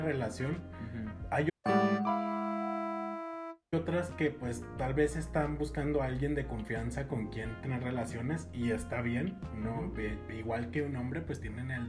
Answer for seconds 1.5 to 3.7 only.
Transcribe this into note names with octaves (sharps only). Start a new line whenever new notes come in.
A2 G3 G#3 D5 F#5
E4 F5 B5 D6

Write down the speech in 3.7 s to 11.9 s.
otras que, pues, tal vez están buscando a alguien de confianza con quien tener relaciones y está bien, ¿no? Igual que un hombre, pues tienen el